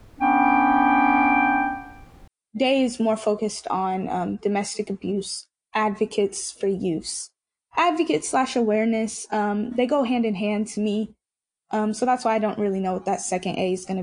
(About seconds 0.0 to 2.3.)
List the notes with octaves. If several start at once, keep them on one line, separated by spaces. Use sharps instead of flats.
B3 C#4 D4 G5